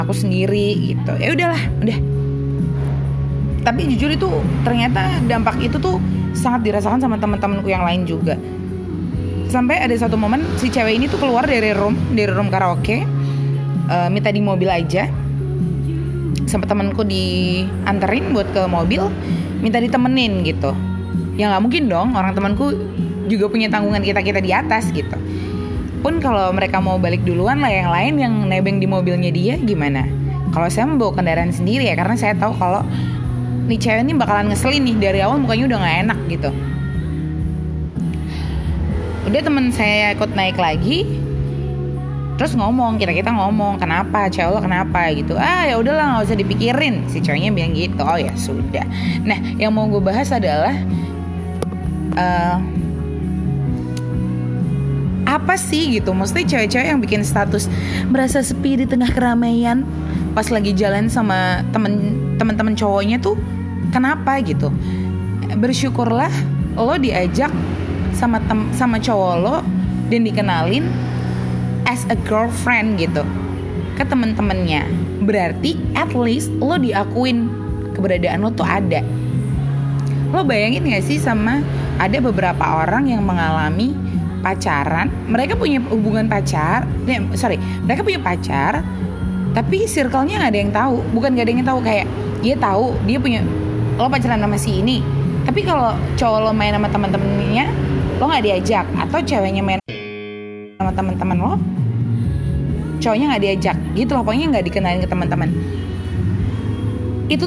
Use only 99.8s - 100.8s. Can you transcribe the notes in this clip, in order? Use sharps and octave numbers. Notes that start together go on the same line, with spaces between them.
G#2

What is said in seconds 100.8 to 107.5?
sama teman-teman lo cowoknya nggak diajak. Gitu loh pokoknya nggak dikenalin ke teman-teman itu